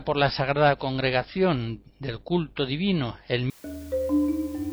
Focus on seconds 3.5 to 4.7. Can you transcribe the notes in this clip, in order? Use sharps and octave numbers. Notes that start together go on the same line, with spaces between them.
D#2
C5
D4
D#4
F#2